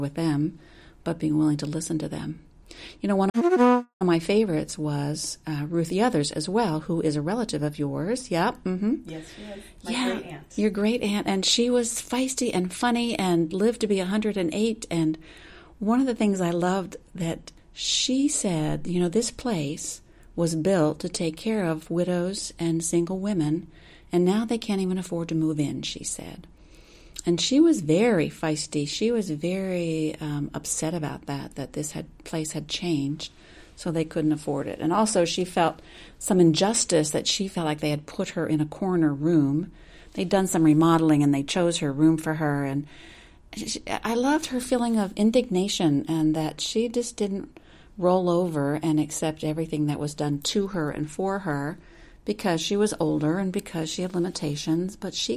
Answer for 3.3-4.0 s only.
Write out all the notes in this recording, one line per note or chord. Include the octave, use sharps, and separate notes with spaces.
A#3
F4
F#4
B3